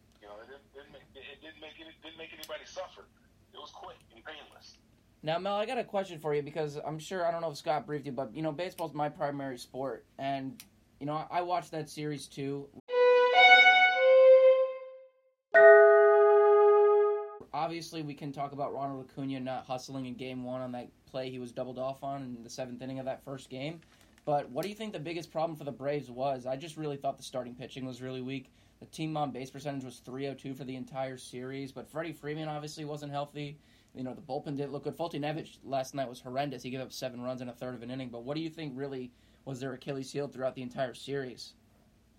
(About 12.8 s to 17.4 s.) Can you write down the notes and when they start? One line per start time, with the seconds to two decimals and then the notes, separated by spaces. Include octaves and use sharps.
12.91 B4
13.36 F#5
13.95 C5
15.54 G#4 E5 F#6 A#6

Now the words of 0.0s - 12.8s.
You know, it didn't, didn't make, it didn't make it didn't make anybody suffer it was quick and painless. Now, Mel, I got a question for you because I'm sure I don't know if Scott briefed you, but you know, baseball's my primary sport, and you know, I watched that series too.